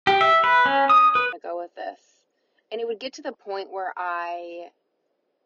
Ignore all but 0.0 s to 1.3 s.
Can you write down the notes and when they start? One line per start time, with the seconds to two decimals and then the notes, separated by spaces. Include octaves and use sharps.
0.07 G4
0.21 E5
0.44 B4
0.66 C#4
0.90 D#6
1.15 B4